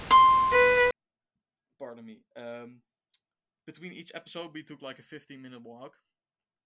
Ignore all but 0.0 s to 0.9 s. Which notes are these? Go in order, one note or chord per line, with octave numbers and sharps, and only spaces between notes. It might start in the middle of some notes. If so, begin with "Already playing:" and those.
C6
B4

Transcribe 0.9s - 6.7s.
pardon me. Um, between each episode, we took like a fifteen minute walk